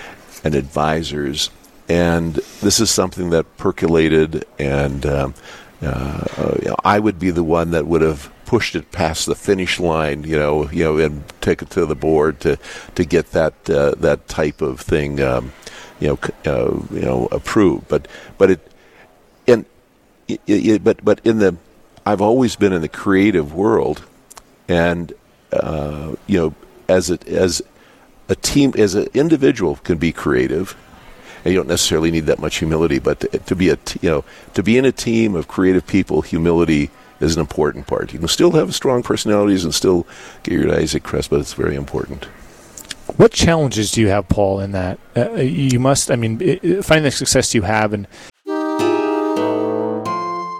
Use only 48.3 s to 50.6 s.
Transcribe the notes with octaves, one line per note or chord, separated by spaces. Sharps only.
D#4 G4
E4 F4 G#4 E5
A2 A3 B4
F3 C6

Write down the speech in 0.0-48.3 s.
and advisors. And this is something that percolated, and um, uh, you know, I would be the one that would have pushed it past the finish line, you know, you know, and take it to the board to to get that uh, that type of thing, um, you know, uh, you know, approved. But but it, and it, it, but but in the, I've always been in the creative world, and uh, you know, as a, as a team, as an individual can be creative, and you don't necessarily need that much humility. But to, to be a, t- you know, to be in a team of creative people, humility is an important part. You can still have strong personalities and still get your Isaac Crest, but it's very important. What challenges do you have, Paul, in that? Uh, you must, I mean, finding the success you have and,